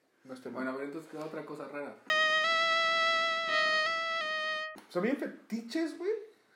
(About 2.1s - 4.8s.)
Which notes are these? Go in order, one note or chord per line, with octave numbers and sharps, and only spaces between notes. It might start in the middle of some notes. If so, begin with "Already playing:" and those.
Already playing: D#5
E5
D#5
E5
D#5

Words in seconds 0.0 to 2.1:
No es tema. Bueno, a ver, entonces, ¿qué otra cosa rara?